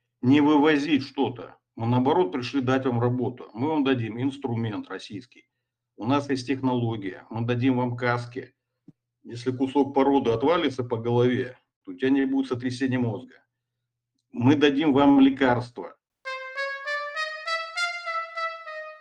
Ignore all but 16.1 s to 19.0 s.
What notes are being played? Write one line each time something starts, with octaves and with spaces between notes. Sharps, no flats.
C5
C#5
D5
D#5
E5
F5
E5
E5
D#5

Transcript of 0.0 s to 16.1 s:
не вывозить что-то, мы наоборот пришли дать вам работу, мы вам дадим инструмент российский, у нас есть технология, мы дадим вам каски, если кусок породы отвалится по голове, то у тебя не будет сотрясения мозга. Мы дадим вам лекарства.